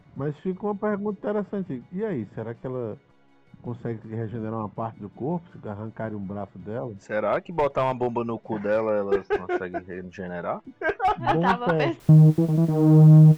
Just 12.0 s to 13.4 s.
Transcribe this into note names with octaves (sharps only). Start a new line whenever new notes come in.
D#3
E3
D#3
E3
D#3